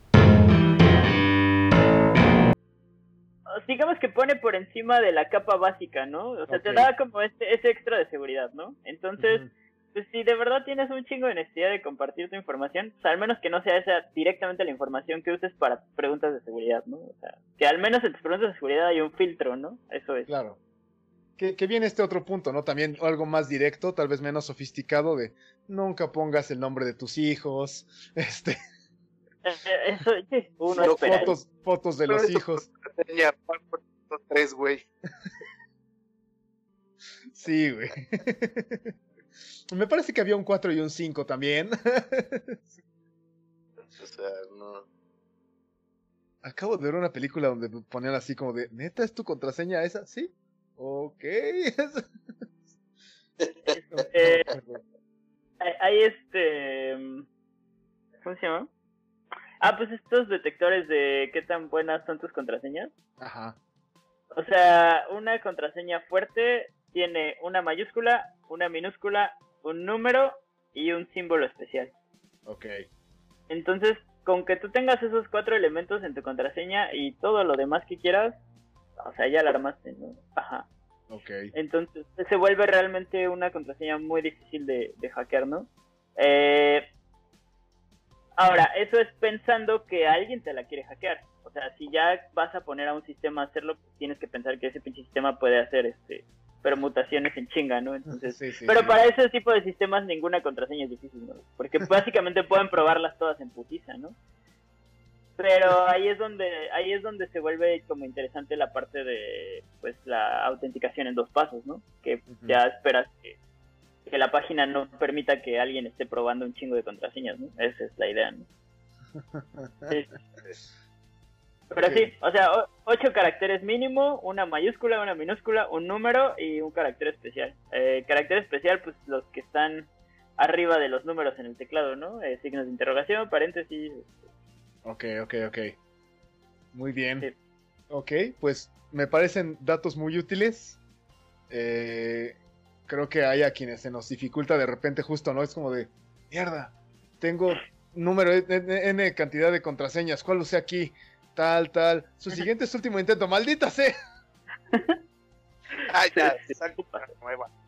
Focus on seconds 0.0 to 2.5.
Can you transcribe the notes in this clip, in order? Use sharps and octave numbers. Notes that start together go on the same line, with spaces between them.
F2 G#2
E3 G3
E1 F2 A2 F3
G2
A1
E1 A#1 A#2